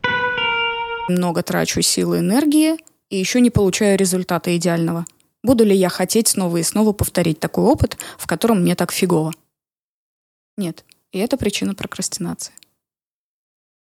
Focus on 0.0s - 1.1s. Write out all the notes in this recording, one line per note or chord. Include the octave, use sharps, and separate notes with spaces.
B4
A#4